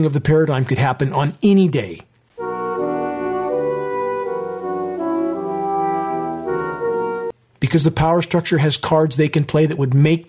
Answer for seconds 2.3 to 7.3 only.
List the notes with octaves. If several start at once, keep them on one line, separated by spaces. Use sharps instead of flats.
B1 B2 F#4 A#4
E2 B2 D4 F#4
A#1 A#2
D2 D3 G4 B4
B1 A#2
F#2 E3 F#4 A#4
F#2 E3 D4 F#4
B1 A#2 C#4 E4
F#2 E3 E4 G4
F#2 E3
E2 B2
D2 C#3 E3 F#4 A#4
B1 A#2 F#4 A#4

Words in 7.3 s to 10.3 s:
because the power structure has cards they can play that would make